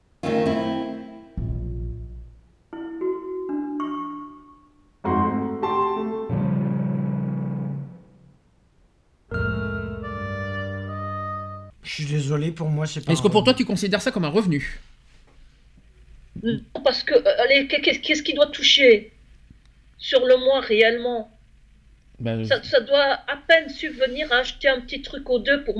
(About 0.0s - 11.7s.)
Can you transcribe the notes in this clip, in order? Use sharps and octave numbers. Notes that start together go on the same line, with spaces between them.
D#3 F#3 A3 C4 C#4 F4
C4 E4
A#1
E4
F#4
D4
C#6
F2 G#2 F#4 C6
A3
F#4 G4 A5 C6
A3
A#2 C#3 F3 G3
C2 F2 A2 G#3 A3 A#4 F6
G2 D5
D#5